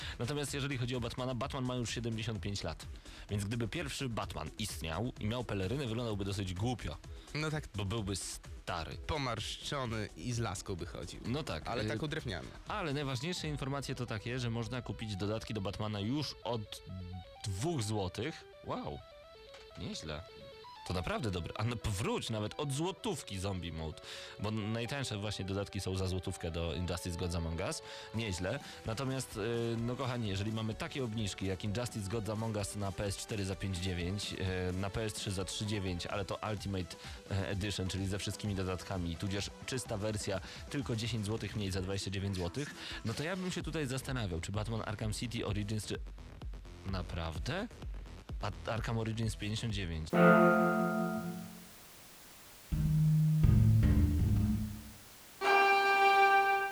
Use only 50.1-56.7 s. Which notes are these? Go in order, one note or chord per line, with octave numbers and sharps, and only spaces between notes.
F3 A3 E5 F#5 D#6 F6
D#3
A2
E2 D4
G#2
A3
G4 G5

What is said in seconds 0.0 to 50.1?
Natomiast jeżeli chodzi o Batmana, Batman ma już 75 lat. Więc gdyby pierwszy Batman istniał i miał pelerynę, wyglądałby dosyć głupio, No tak bo byłby stary. pomarszczony i z laską by chodził. No tak. Ale e, tak udrewniany. Ale najważniejsze informacje to takie, że można kupić dodatki do Batmana już od 2 złotych. Wow, nieźle. To naprawdę dobre. A no, wróć nawet od złotówki Zombie Mode, bo najtańsze właśnie dodatki są za złotówkę do Injustice Gods Among Us. Nieźle. Natomiast, yy, no kochani, jeżeli mamy takie obniżki jak Injustice Gods Among Us na PS4 za 5,9, yy, na PS3 za 3,9, ale to Ultimate e, Edition, czyli ze wszystkimi dodatkami, tudzież czysta wersja tylko 10 zł mniej za 29 zł, no to ja bym się tutaj zastanawiał, czy Batman Arkham City Origins, czy naprawdę? Arkham Origins 59,